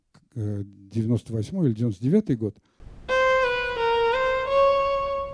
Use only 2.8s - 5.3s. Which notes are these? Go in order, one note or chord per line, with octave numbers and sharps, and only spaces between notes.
C5
B4
A#4
C5
C#5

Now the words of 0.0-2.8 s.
98 э, или 99 год,